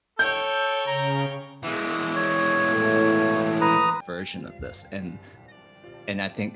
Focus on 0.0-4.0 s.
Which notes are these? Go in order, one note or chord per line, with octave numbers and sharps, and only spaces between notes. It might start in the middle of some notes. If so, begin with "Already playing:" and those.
A4 C#5 G5 G6
C#3 A#5
E3 G#3
C#5
A2
B4 A#5 D#6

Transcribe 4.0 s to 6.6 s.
version of this, and and I think